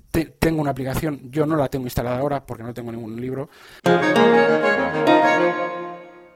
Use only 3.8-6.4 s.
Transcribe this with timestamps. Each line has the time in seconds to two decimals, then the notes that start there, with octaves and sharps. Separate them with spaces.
3.86 F3 G#3
4.01 D#4 C#5
4.16 G#3 A#3
4.31 C#4 G#4 C#5
4.47 D#3
4.62 G#3 F4 C#5
4.77 F2
4.92 D#3 A#3
5.07 F3 D#4
5.22 A#3 F4 C#5
5.38 F3